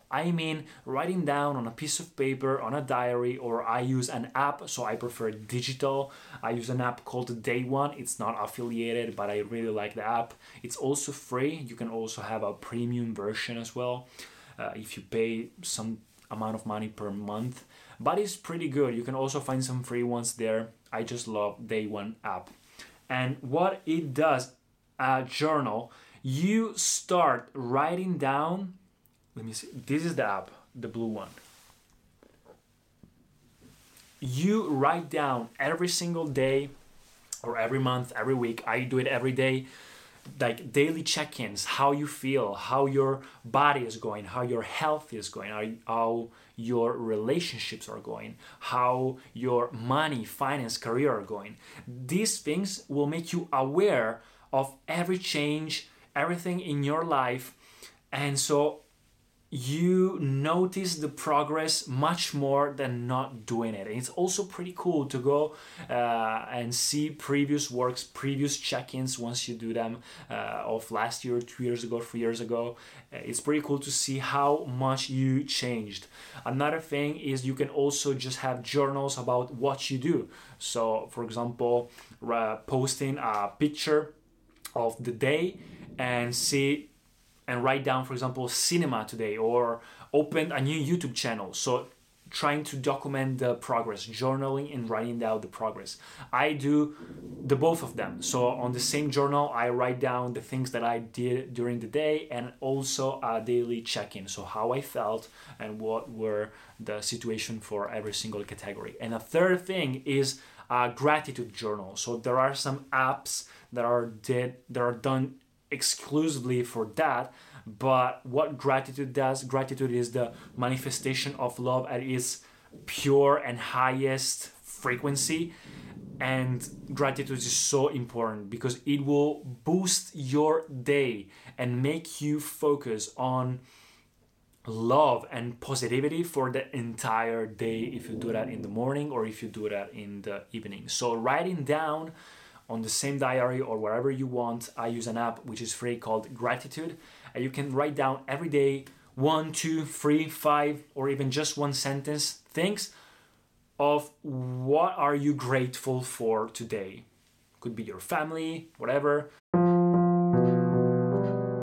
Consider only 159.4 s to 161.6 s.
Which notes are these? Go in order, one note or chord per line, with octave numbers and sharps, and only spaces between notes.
F3
F3
B2
B2
G3